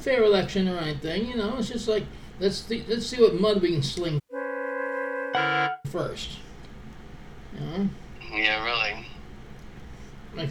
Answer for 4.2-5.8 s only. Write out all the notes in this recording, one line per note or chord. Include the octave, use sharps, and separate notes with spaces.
C#4 B4 C5
D3 E4 A#4 F#5 F6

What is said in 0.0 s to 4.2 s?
fair election or anything. You know, it's just like let's see, let's see what mud we can sling